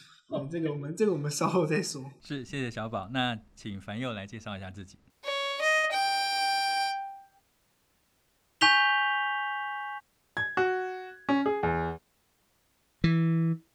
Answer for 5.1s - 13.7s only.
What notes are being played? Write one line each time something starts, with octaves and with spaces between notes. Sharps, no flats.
C#5
D#5
G5
G#5 C#6 G6 B6 F7 G7
G#6
F#4
C#4
G#4
E2
E3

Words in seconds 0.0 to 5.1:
哦，这个我们这个我们稍后再说。是，谢谢小宝。那请樊佑来介绍一下自己。